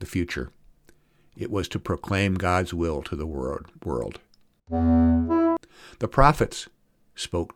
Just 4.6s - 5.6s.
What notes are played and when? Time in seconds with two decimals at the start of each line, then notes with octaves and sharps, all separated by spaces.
4.70 E2
5.29 E4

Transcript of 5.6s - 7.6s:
The prophets spoke